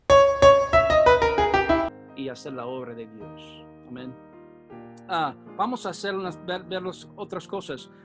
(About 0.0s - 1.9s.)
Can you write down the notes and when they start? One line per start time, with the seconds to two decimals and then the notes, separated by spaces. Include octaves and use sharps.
0.10 C#5
0.42 C#5
0.73 E5
0.90 D#5
1.06 B4
1.22 A#4
1.38 G#4
1.54 G4
1.69 E4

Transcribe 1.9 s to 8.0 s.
y hacer la obra de Dios. Amén. Ah, vamos a hacer unas, ver, otras cosas.